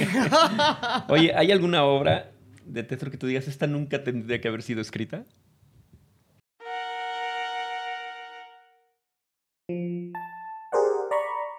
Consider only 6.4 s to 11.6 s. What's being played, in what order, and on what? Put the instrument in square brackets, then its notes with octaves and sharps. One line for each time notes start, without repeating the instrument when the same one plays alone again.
[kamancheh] A#4 F#5
[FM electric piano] F3
A5
G4 G#4 A#4 C5 D5 F#5
D5 A#5 B5 C#6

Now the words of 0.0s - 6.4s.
Oye, ¿hay alguna obra de teatro que tú digas, esta nunca tendría que haber sido escrita?